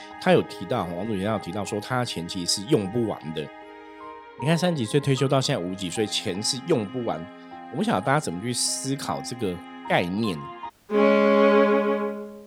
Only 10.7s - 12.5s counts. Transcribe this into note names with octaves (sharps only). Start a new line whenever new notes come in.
G#3 C#4